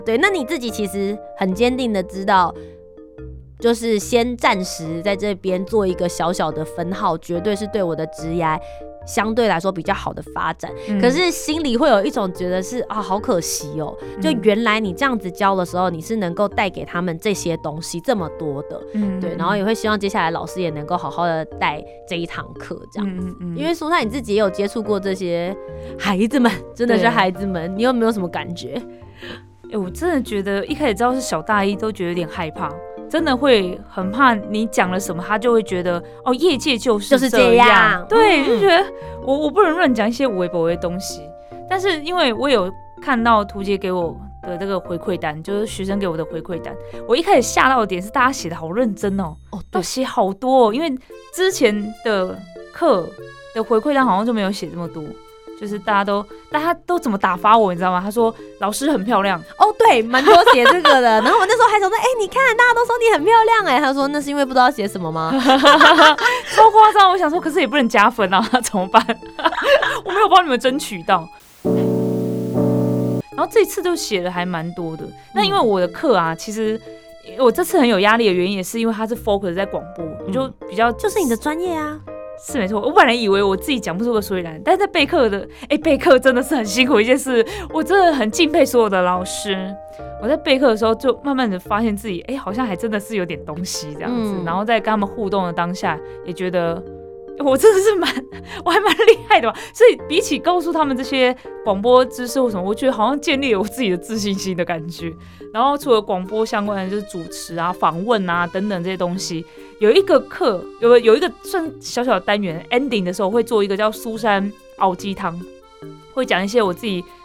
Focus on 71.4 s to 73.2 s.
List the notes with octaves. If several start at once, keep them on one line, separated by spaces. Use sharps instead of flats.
B2 F#3 A3 D4
B2 F#3 A3 D4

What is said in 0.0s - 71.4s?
对，那你自己其实很坚定的知道，就是先暂时在这边做一个小小的分号，绝对是对我的职业。相对来说比较好的发展，可是心里会有一种觉得是啊，好可惜哦。就原来你这样子教的时候，你是能够带给他们这些东西这么多的，嗯，对。然后也会希望接下来老师也能够好好的带这一堂课这样子。因为苏珊你自己也有接触过这些孩子们，真的是孩子们，你有没有什么感觉？哎，我真的觉得一开始知道是小大一，都觉得有点害怕。真的会很怕你讲了什么，他就会觉得哦，业界就是就是这样，对，就觉得我我不能乱讲一些微博的东西。但是因为我有看到图杰给我的这个回馈单，就是学生给我的回馈单，我一开始吓到的点是大家写的好认真哦，哦，都写好多，哦，因为之前的课的回馈单好像就没有写这么多。就是大家都，大家都怎么打发我，你知道吗？他说老师很漂亮哦，对，蛮多写这个的。然后我那时候还想说，哎，你看大家都说你很漂亮，哎，他说那是因为不知道写什么吗？超夸张！我想说，可是也不能加分啊， 怎么办？我没有帮你们争取到。